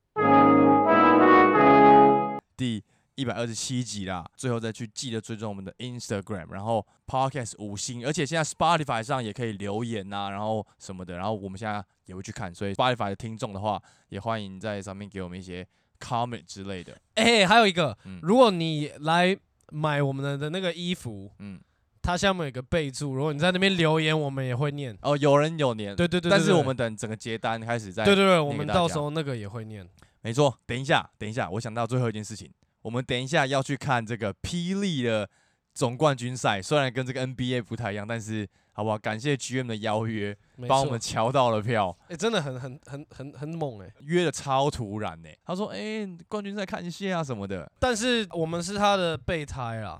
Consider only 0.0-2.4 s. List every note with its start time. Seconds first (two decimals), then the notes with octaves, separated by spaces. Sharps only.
0.17 G#2 D#3 A#3 C#4 G#4
0.86 A#2 G#3 B3 D#4 E4
1.19 F#4
1.54 C#3 E3 G#3 G#4